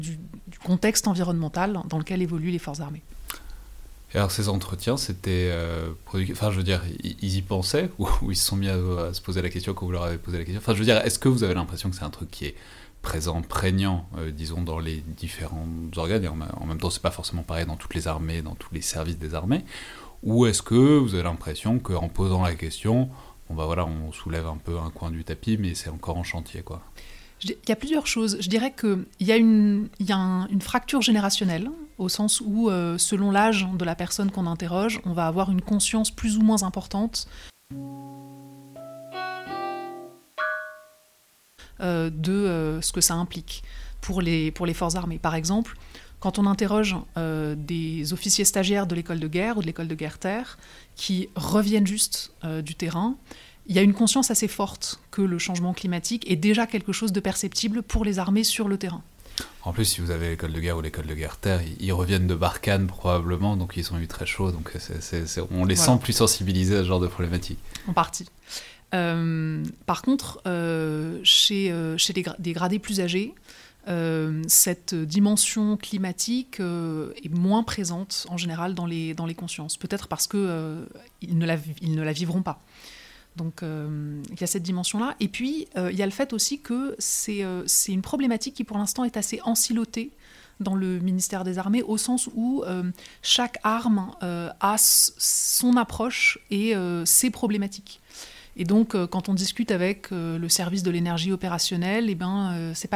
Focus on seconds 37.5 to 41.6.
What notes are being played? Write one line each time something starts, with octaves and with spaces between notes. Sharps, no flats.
C3 C#4
E5
F#4
C4 D#4 F4 G4
D#5 C#6 D6 F6 F#6 G#6